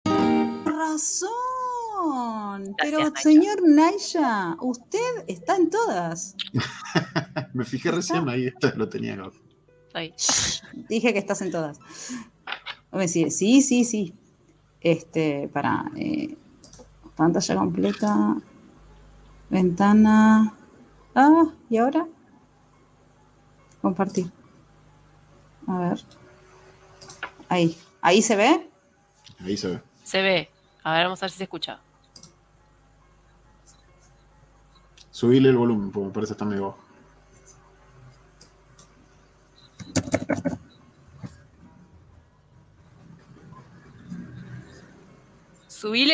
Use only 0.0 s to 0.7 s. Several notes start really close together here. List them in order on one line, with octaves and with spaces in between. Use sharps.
D#4 G4 E4 A#3 A#4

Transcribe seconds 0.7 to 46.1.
razón! Pero, señor Naya, usted está en todas. Me fijé recién ahí, esto lo tenía. Dije que estás en todas. Voy a decir, sí, sí, sí. Este, para eh, pantalla completa, ventana. Ah, ¿y ahora? Compartir. A ver. Ahí. ¿Ahí se ve? Ahí se ve. Se ve. A ver, vamos a ver si se escucha. Subirle el volumen, porque me parece que está medio bajo. Subile